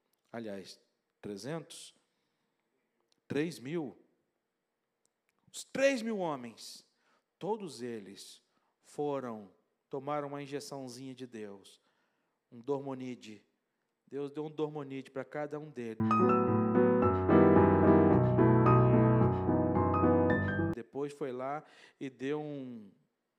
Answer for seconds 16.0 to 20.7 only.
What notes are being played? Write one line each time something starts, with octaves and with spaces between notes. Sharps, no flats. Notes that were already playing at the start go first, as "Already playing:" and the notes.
Already playing: A2
D#6
F#3 B3
E6
A2
F#3 B3
F#2 E6
D#3 G3 B3 E4
F#2
D#3 G3 B3 E4
B1
B2 A3 E4
B1 D#6
B2 A3 E4
F#2
E3 B3 D#4
F#2 C6
D#6
E3 B3 D#4
G1 A6
G6
E3